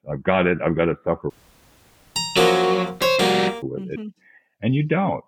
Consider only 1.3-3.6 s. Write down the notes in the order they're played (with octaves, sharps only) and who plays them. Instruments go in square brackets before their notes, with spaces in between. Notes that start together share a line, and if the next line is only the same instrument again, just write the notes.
[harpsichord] A#5
[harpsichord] F#2 F3 A#3 [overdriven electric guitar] F#3
[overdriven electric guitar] C5 [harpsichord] C#5
[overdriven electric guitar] G3 F#4 [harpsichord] A#3